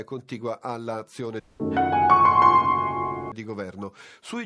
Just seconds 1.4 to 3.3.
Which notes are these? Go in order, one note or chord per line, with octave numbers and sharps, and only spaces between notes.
F#2 D#3 A3
F#5
G#5
C#6
C6
C6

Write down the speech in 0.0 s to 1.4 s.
contigua all'azione